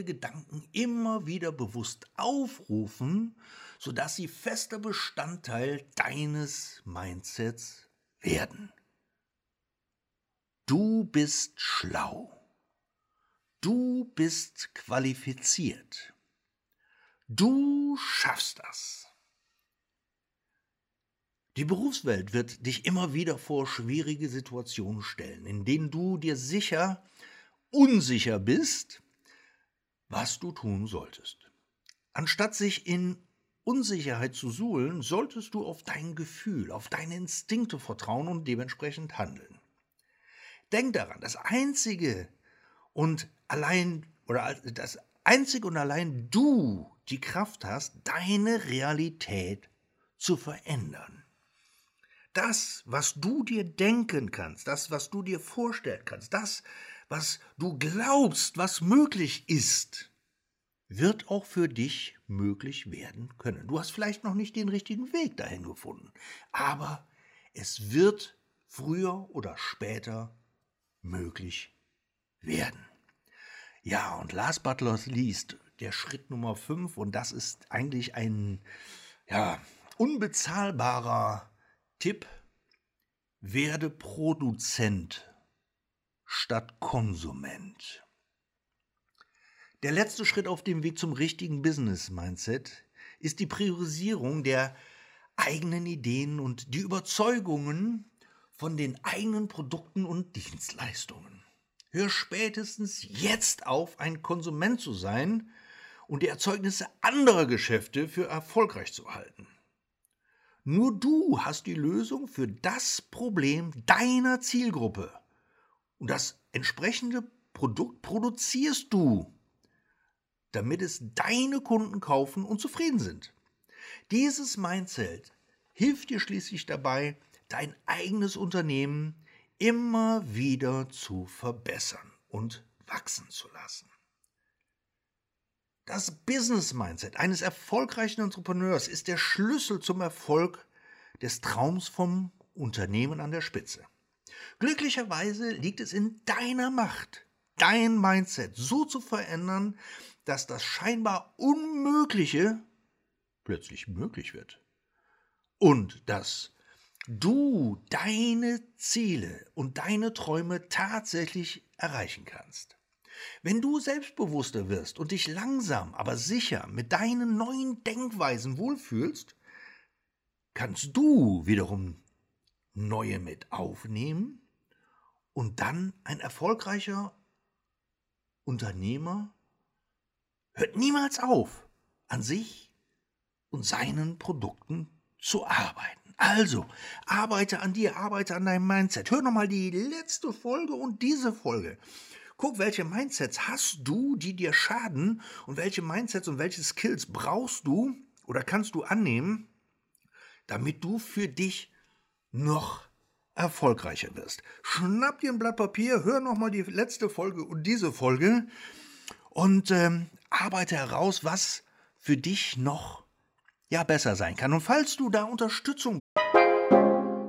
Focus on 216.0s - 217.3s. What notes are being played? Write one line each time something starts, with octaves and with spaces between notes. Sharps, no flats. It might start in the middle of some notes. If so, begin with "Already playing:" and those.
D#5 B5
F4 G#4 C5 D#5 F5 G5
G#3 C4 C#4 F4 G4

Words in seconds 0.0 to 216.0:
Gedanken immer wieder bewusst aufrufen, sodass sie fester Bestandteil deines Mindsets werden. Du bist schlau. Du bist qualifiziert. Du schaffst das. Die Berufswelt wird dich immer wieder vor schwierige Situationen stellen, in denen du dir sicher unsicher bist, was du tun solltest. Anstatt sich in Unsicherheit zu suhlen, solltest du auf dein Gefühl, auf deine Instinkte vertrauen und dementsprechend handeln. Denk daran, das Einzige, und allein oder das einzig und allein du die Kraft hast, deine Realität zu verändern. Das, was du dir denken kannst, das, was du dir vorstellen kannst, das, was du glaubst, was möglich ist, wird auch für dich möglich werden können. Du hast vielleicht noch nicht den richtigen Weg dahin gefunden, aber es wird früher oder später möglich werden. Ja, und last but not least, der Schritt Nummer 5, und das ist eigentlich ein ja, unbezahlbarer Tipp, werde Produzent statt Konsument. Der letzte Schritt auf dem Weg zum richtigen Business-Mindset ist die Priorisierung der eigenen Ideen und die Überzeugungen von den eigenen Produkten und Dienstleistungen. Hör spätestens jetzt auf, ein Konsument zu sein und die Erzeugnisse anderer Geschäfte für erfolgreich zu halten. Nur du hast die Lösung für das Problem deiner Zielgruppe. Und das entsprechende Produkt produzierst du, damit es deine Kunden kaufen und zufrieden sind. Dieses Mindset hilft dir schließlich dabei, dein eigenes Unternehmen immer wieder zu verbessern und wachsen zu lassen. Das Business Mindset eines erfolgreichen Entrepreneurs ist der Schlüssel zum Erfolg des Traums vom Unternehmen an der Spitze. Glücklicherweise liegt es in deiner Macht, dein Mindset so zu verändern, dass das scheinbar Unmögliche plötzlich möglich wird. Und dass du deine Ziele und deine Träume tatsächlich erreichen kannst. Wenn du selbstbewusster wirst und dich langsam, aber sicher mit deinen neuen Denkweisen wohlfühlst, kannst du wiederum neue mit aufnehmen und dann ein erfolgreicher Unternehmer hört niemals auf, an sich und seinen Produkten zu arbeiten. Also, arbeite an dir, arbeite an deinem Mindset. Hör nochmal die letzte Folge und diese Folge. Guck, welche Mindsets hast du, die dir schaden und welche Mindsets und welche Skills brauchst du oder kannst du annehmen, damit du für dich noch erfolgreicher wirst. Schnapp dir ein Blatt Papier, hör nochmal die letzte Folge und diese Folge und ähm, arbeite heraus, was für dich noch ja besser sein kann. Und falls du da Unterstützung